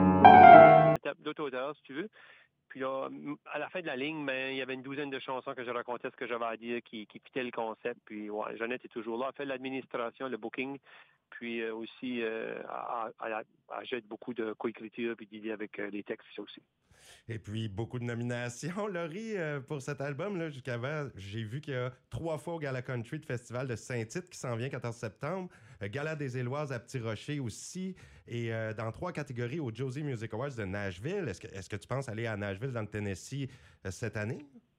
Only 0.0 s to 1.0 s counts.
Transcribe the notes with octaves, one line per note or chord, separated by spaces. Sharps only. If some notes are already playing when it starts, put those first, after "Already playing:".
Already playing: F#2 D3
A3 G5
F#5
F5
D#3 E5